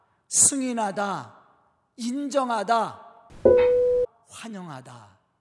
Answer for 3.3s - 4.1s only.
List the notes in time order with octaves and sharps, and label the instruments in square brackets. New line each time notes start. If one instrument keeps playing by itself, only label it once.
[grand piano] B4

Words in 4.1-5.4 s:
환영하다